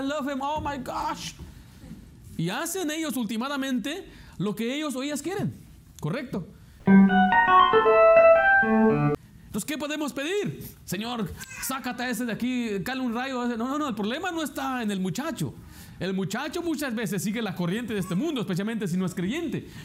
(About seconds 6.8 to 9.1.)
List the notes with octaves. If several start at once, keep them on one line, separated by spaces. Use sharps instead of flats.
G3
F#5
A#5
F#4
C6
A4
E5
E5
G5
A3
D3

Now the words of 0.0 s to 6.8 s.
I love him. Oh my gosh. Y hacen ellos últimamente lo que ellos o ellas quieren. Correcto.